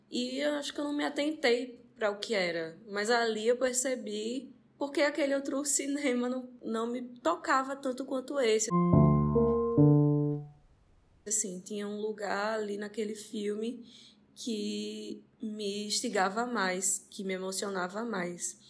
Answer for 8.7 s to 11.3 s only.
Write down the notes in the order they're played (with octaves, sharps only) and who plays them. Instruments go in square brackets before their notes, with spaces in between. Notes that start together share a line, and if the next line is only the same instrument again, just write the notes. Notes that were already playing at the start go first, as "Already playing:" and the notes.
Already playing: [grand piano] F3 C6
D2
A#3
D3